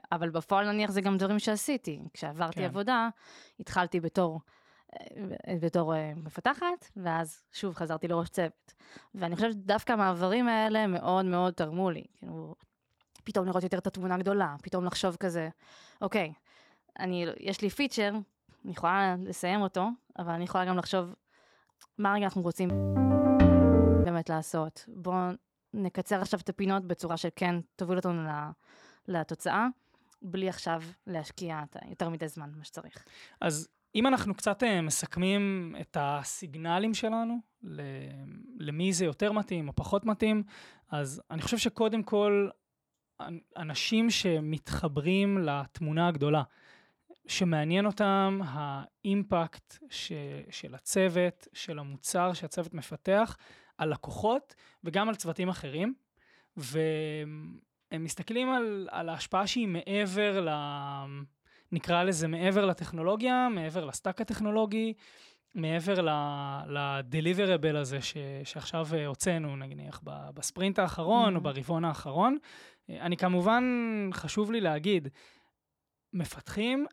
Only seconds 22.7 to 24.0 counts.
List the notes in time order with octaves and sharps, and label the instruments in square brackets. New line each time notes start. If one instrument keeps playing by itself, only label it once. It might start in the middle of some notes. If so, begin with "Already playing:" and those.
Already playing: [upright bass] G2 [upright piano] D4
[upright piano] C4
D4
C4
[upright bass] F2 [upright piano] D4
[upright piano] C4
A#3
A3
A3